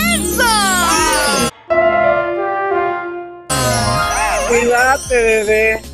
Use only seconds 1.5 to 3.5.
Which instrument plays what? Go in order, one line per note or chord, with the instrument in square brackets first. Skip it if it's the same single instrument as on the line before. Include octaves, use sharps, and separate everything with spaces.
[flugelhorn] F4 [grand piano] E5
[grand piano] F5
E5
D5
[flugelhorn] G4
[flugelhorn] F4 [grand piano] F5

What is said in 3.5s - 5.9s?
Cuídate, bebé.